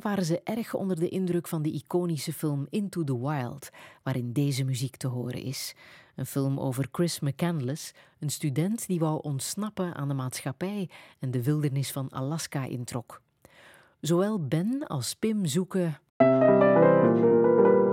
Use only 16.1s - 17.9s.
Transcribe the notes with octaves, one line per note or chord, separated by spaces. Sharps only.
C3 E5
D#5
G3
D5
E3 B4
C5
A#2
A#4
A#2
B4
G3 A#4
B4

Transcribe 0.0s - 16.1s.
waren ze erg onder de indruk van de iconische film Into the Wild, waarin deze muziek te horen is. Een film over Chris McCandless, een student die wou ontsnappen aan de maatschappij en de wildernis van Alaska introk. Zowel Ben als Pim zoeken,